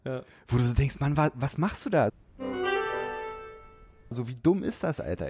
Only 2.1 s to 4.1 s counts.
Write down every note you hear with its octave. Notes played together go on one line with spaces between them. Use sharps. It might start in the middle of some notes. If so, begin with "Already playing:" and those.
G2 D3 G3 B3 C4
F#4
G4
A4
B2 G3 B3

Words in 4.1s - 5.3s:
So wie dumm ist das, Alter?